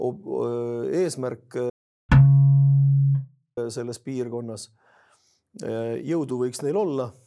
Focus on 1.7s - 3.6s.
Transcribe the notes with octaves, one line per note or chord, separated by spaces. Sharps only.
C#3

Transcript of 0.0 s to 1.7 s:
eesmärk